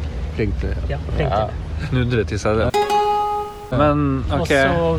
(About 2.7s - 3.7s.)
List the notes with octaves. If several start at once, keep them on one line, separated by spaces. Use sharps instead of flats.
G#4
C#5
G#4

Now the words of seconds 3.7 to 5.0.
Men Og så